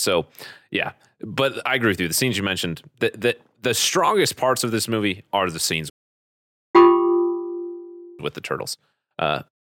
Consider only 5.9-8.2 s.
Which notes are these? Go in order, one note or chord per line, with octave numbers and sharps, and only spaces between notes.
F4 G4 G5 B5 D6 D#6